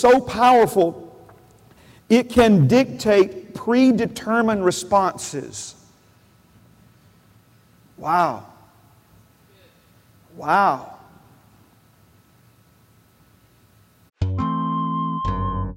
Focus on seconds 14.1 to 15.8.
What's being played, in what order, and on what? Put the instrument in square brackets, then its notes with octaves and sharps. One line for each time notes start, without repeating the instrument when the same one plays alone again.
[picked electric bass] F#2
[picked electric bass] E3 A3 C4 [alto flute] C6
[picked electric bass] G1 F#2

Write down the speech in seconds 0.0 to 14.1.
so powerful, it can dictate predetermined responses. Wow. Wow.